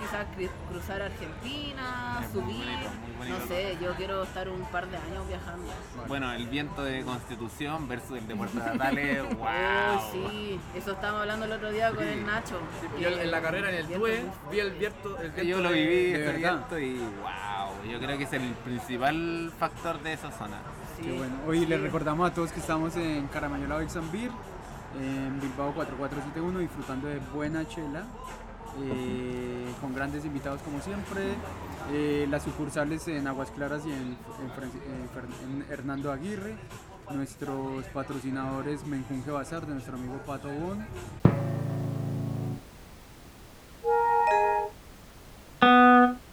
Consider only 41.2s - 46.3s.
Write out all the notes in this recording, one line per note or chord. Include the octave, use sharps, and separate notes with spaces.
A2 C#3 E3 G3
A#4 G#5
G#4 D#5
B3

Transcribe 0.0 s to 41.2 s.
quizás cruzar Argentina, Es muy subir, bonito, muy bonito. no sé, yo quiero estar un par de años viajando. Bueno, el viento de Constitución versus el de Puerto Natales. Oh, ¡Wow! sí, eso estábamos hablando el otro día con el Nacho. Yo en la carrera en el TUE muy vi el viento, el viento Yo lo de- viví de verdad. viento y wow, yo creo que es el principal factor de esa zona. Sí, Qué bueno. Hoy sí. les recordamos a todos que estamos en Caramayola Beer, en Bilbao 4471, disfrutando de buena chela, eh, con grandes invitados como siempre. Eh, las sucursales en Aguas Claras y en, en Hernando Aguirre. Nuestros patrocinadores Menjunje Bazar de nuestro amigo Pato Bon.